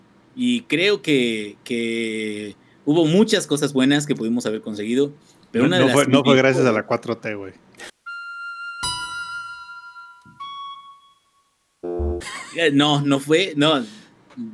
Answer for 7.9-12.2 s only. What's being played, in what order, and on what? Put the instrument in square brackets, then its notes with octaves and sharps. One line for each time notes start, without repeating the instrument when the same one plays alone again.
[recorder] F6
[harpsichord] B5
[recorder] C#6
[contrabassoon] F2
[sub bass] D2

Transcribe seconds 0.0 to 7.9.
Y creo que, que hubo muchas cosas buenas que pudimos haber conseguido. Pero no, fue, no fue gracias a la 4T, güey.